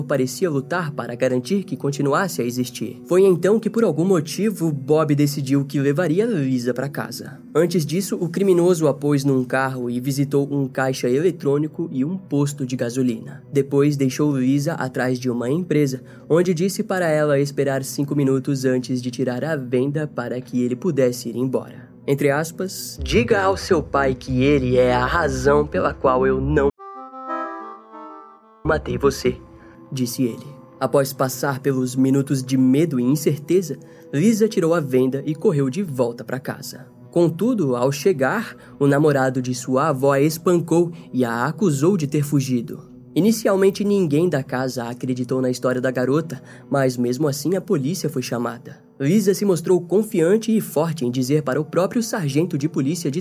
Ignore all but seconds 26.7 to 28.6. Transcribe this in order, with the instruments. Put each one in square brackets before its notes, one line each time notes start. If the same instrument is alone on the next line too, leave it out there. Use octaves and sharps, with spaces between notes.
[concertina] G4
C4
C4
E4 D#5
G4
A3
A3
D#4 A4
G4
A3
A3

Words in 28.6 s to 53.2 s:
matei você, disse ele. Após passar pelos minutos de medo e incerteza, Lisa tirou a venda e correu de volta para casa. Contudo, ao chegar, o namorado de sua avó a espancou e a acusou de ter fugido. Inicialmente ninguém da casa acreditou na história da garota, mas mesmo assim a polícia foi chamada. Lisa se mostrou confiante e forte em dizer para o próprio sargento de polícia de